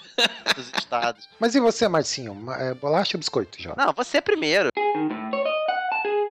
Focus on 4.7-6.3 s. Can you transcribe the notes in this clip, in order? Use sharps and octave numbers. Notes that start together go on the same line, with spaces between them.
G#4
D#3
A2
C#5
D#5
F#5
A5
G#4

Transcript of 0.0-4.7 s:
Dos estados. Mas e você, Marcinho? Ma- é, bolacha ou biscoito, já? Não, você primeiro.